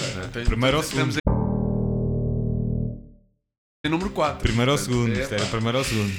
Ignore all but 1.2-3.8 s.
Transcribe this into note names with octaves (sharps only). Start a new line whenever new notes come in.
D#1 D2 G3